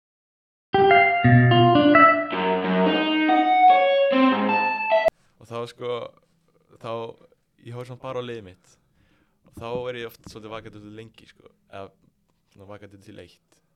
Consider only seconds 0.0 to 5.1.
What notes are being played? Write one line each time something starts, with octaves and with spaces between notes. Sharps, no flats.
G4
F5
B2
F4
D4
E5
F#2
F#2
D#4
F#5
C#5
C4
G#2
A5
E5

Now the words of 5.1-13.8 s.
og þá sko þá, ég horf samt bara á liðið mitt. Og þá er ég oft svolítið vakandi til lengi sko, eða svona vakandi til eitt,